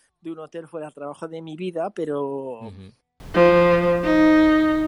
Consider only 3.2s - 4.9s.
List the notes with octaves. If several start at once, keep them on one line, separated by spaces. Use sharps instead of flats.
F3
D#4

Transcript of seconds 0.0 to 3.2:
de un hotel fuera el trabajo de mi vida pero